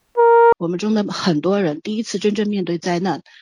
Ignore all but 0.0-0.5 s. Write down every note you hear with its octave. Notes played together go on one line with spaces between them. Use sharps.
A#4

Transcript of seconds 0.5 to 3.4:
我们中的很多人第一次真正面对灾难，